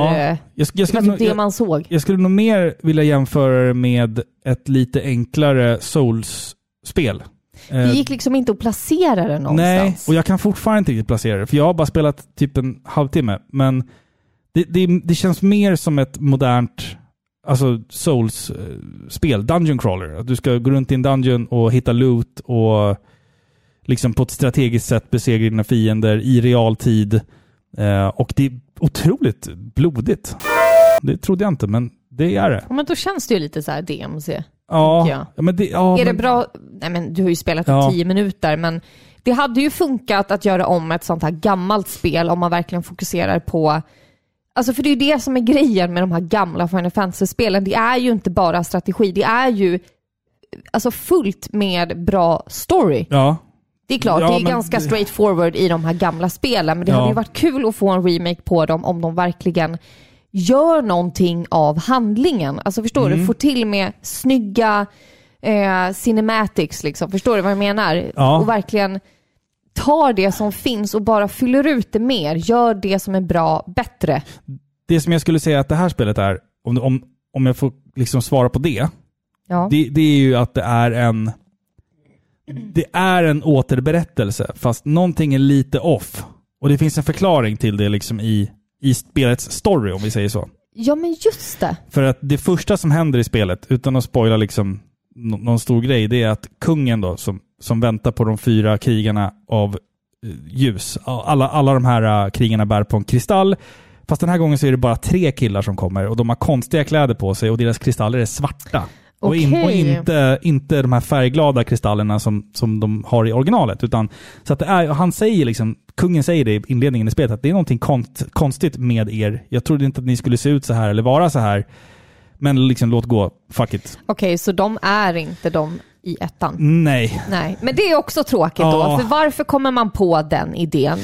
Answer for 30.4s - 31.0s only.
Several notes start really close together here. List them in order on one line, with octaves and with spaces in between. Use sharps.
D5 A#4 C5 E5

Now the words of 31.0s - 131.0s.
Det trodde jag inte, men det är det. Men då känns det ju lite så här DMC. Ja, men det... Ja, är det men, bra? Nej men du har ju spelat i Ja. tio minuter, men det hade ju funkat att göra om ett sånt här gammalt spel om man verkligen fokuserar på Alltså för det är ju det som är grejen med de här gamla Final Fantasy-spelen. Det är ju inte bara strategi, det är ju alltså fullt med bra story. Ja, Det är klart, Ja, det är men ganska det- straight forward i de här gamla spelen, men det Ja. hade ju varit kul att få en remake på dem om de verkligen gör någonting av handlingen. Alltså förstår Mm. du? Får till med snygga eh, cinematics liksom. Förstår du vad jag menar? Ja. Och verkligen tar det som finns och bara fyller ut det mer. Gör det som är bra bättre. det som jag skulle säga att det här spelet är, om, om, om jag får liksom svara på det, Ja. det, det är ju att det är en det är en återberättelse, fast någonting är lite off. Och det finns en förklaring till det liksom i, i spelets story, om vi säger så. ja, men just det. För att det första som händer i spelet, utan att spoila liksom nå- någon stor grej, det är att kungen då, som, som väntar på de fyra krigarna av eh, ljus. Alla, alla de här eh, krigarna bär på en kristall. Fast den här gången så är det bara tre killar som kommer och de har konstiga kläder på sig och deras kristaller är svarta. Och, in, och inte, inte de här färgglada kristallerna som, som de har i originalet. Utan, så att det är, han säger liksom, kungen säger det i inledningen i spelet, att det är någonting konst, konstigt med er. Jag trodde inte att ni skulle se ut så här eller vara så här. Men liksom låt gå, fuck it. Okej, så de är inte de i ettan? Nej. Nej, men det är också tråkigt Ja. då. För varför kommer man på den idén?